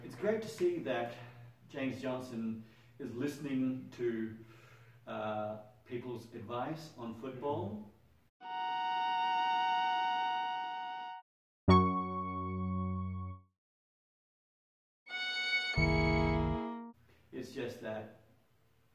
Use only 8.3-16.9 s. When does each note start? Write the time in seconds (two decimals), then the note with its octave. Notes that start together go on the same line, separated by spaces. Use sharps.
8.46 F#5 A#5
11.68 F#2 F#3 C#6
15.11 F#5 C#7
15.77 F#1 C2 D#3 A#3 E4 G#4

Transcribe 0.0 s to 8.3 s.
it's great to see that James Johnson is listening to uh, people's advice on football.